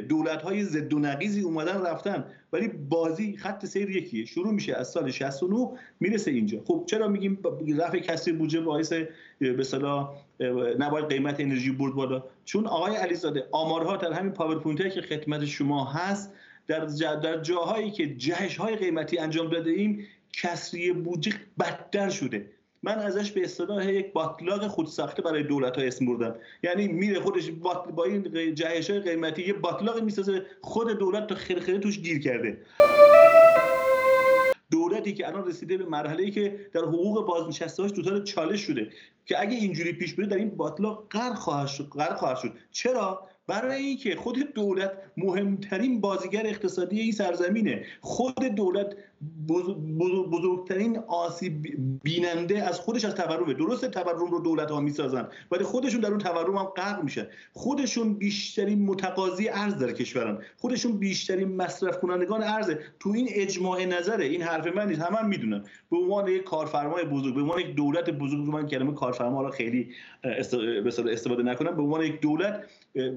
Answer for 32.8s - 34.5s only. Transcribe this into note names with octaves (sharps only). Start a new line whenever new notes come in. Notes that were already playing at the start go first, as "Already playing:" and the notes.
Already playing: D5
E5
C5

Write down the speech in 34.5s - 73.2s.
دولتی که الان رسیده به مرحله ای که در حقوق بازنشسته هاش دوتار چالش شده که اگه اینجوری پیش بره در این باطلاق غرق خواهد شد غرق خواهد شد. چرا؟ برای اینکه خود دولت مهمترین بازیگر اقتصادی این سرزمینه. خود دولت بزرگترین آسیب بیننده از خودش از تورمه. درست تورم رو دولت ها می‌سازن ولی خودشون در اون تورم هم غرق میشن. خودشون بیشترین متقاضی ارز در کشورن. خودشون بیشترین مصرف کنندگان ارز. تو این اجماع نظره این حرف من نیست همه هم می‌دونن. به عنوان یک کارفرمای بزرگ به عنوان یک دولت بزرگ من کلمه کارفرما رو خیلی استفاده نکنم. به عنوان یک دولت